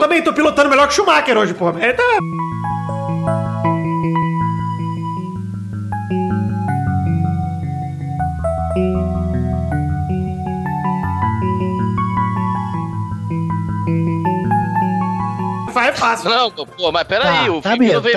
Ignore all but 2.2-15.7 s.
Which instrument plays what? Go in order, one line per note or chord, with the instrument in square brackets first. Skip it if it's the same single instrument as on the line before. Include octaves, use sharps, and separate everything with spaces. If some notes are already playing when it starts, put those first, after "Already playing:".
Already playing: [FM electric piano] E3 C#6
E3
B5
A2
G#5
A2
A2 C#5
E3
A2 E5
A2
E3 B5
E3
E3
B5
E3
A2
A2
E3
E3
F#3
G#2
G#2
G#2
G#2 G#5
F#3
G#2
G#2
C#3 F#5
F#2
E3
F#2
F#2
C#3
C#3
C#3
E2 F#5
E2
E5
E2
E5
F#3
E2
E2
B2
E2
D3 F#5
F#2
F#3
F#3
F#3 G#5
D3 A5
F#3 B5
F#2 A5
A2 B5
F#3
F#3
A2
A2 C#6
A2 B5
F#3 A5
A2 G#5
E3 B5
G#2
G#2
E3
G#2 B5
G#2
E3
E3
F#3 A5
A2
G#5
A2
A5
F#3
F#3 C#6
A2 B5
F#3 A5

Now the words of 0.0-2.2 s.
Eu também tô pilotando melhor que o Schumacher hoje, porra. É, tá,